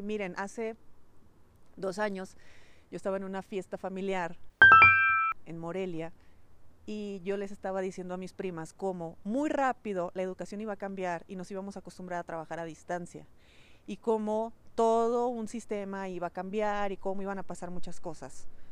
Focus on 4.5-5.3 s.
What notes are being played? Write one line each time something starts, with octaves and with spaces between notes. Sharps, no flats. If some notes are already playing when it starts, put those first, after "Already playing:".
G6
E6
D7